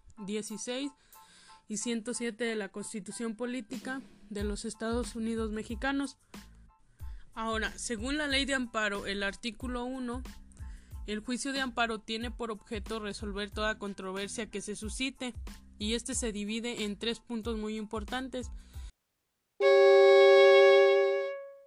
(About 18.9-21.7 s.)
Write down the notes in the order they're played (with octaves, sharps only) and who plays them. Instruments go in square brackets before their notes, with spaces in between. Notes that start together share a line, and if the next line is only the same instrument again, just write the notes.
[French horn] G4 [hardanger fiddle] C#5